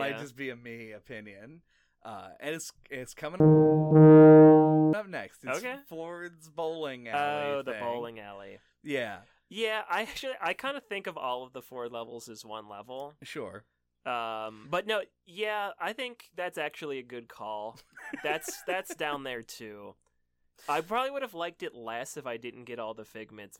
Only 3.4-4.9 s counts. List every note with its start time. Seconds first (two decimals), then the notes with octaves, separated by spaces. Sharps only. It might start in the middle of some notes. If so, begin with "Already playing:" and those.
Already playing: D#3
3.92 D#3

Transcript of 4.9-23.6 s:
up next. It's Okay. Ford's bowling alley. Oh, the bowling alley. Yeah, Yeah, I actually I kind of think of all of the four levels as one level. sure. Um, but no, yeah, I think that's actually a good call. That's that's down there too. I probably would have liked it less if I didn't get all the figments